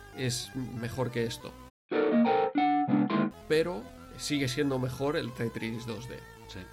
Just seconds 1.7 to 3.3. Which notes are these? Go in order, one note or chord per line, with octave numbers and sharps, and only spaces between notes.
D#4 F#4 A4 A#4 D5
A#3 D#5
A4 A#4 C5 G5 G#5 A#5
D4 F#5
C#3 G#3 B3 C#4 D4
D2 D#3 G#3 A#3 E4 C6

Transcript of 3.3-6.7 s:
pero sigue siendo mejor el Tetris 2D.